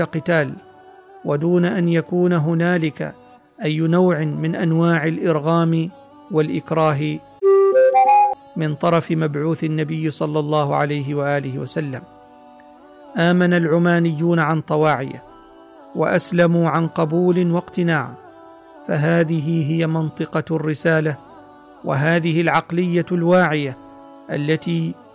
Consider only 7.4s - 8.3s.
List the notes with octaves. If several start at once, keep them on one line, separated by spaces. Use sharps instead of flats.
G4
C5
G5
G#5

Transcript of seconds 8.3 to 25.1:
من طرف مبعوث النبي صلى الله عليه وآله وسلم. آمن العمانيون عن طواعيه وأسلموا عن قبول واقتناع فهذه هي منطقة الرسالة وهذه العقلية الواعية التي